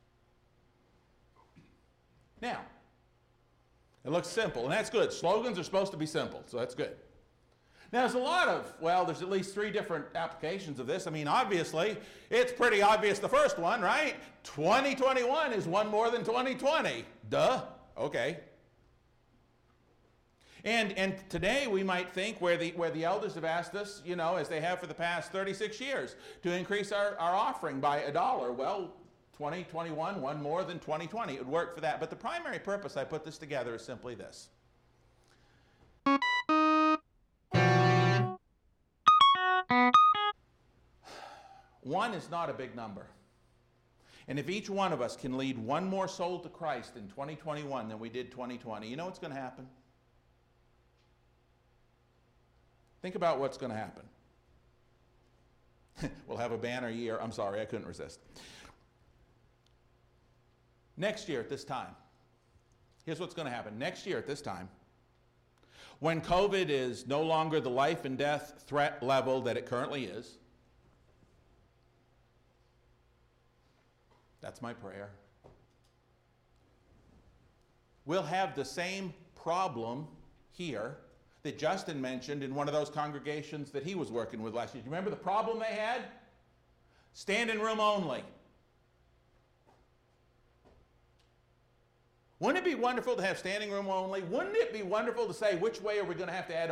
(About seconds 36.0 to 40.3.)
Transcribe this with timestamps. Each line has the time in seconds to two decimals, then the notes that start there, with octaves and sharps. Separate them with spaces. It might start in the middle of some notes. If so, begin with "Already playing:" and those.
36.06 C#4
36.22 B5
36.49 D#4
37.55 B2 E3 F3 G3 F#4 C5
39.08 D#6
39.21 C#6
39.35 F#4
39.71 B3
39.94 D#6
40.15 G#4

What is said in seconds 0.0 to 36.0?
Now, it looks simple, and that's good. Slogans are supposed to be simple, so that's good. Now, there's a lot of, well, there's at least three different applications of this. I mean, obviously, it's pretty obvious the first one, right? 2021 is one more than 2020. Duh. Okay. And, and today we might think where the, where the elders have asked us, you know, as they have for the past 36 years, to increase our, our offering by a dollar. Well, 2021, one more than 2020. It would work for that. But the primary purpose I put this together is simply this